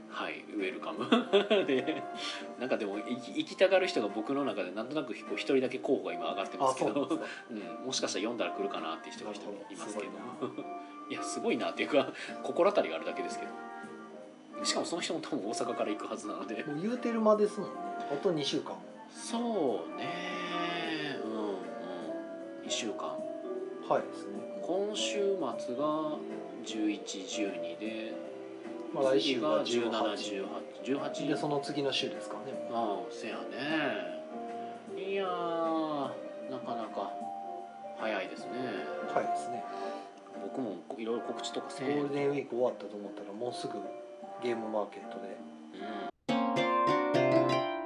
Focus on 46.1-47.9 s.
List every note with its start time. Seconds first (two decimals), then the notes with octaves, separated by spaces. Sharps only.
46.29 A#3 C4 C#4
46.56 F4 C5 D5 F5
46.87 D4 F#4 A#4
47.14 C3 F4 C5
47.32 E4 F4
47.49 G5 A#5 B5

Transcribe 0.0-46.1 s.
はいウェルカム。でなんかでも行き行きたがる人が僕の中でなんとなくこう一人だけ候補が今上がってまあすけど。そうなんですか。うん、もしかしたら読んだら来るかなっていう人が一人いますけど。いやすごいなっていうか心当たりがあるだけですけどしかもその人も多分大阪から行くはずなので。もう言うてる間ですもんね。あと2週間。そうね。うんうん。2週間。はいですね。今週末が 1112で、まあ、来週が1718でその次の週ですかね。ああせやね。いやなかなか早いですね。早いですね。僕もいろいろ告知とかせゴールデンウィーク終わったと思ったらもうすぐゲームマーケットで。